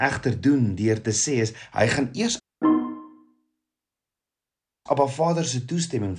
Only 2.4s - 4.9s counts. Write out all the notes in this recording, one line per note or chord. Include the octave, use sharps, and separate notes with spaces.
B3 D#4 C6